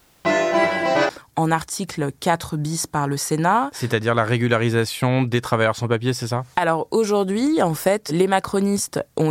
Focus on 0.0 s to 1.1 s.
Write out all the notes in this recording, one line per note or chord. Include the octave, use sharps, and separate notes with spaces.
G2 F4 E5
G3 E4
F#2 E4
C4 E4
C#3 D4 E4